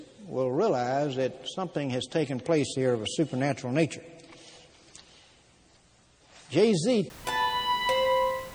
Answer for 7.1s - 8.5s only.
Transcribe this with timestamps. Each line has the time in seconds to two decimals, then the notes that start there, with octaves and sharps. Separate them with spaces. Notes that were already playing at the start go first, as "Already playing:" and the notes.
7.27 B4 A5 B5
7.89 C5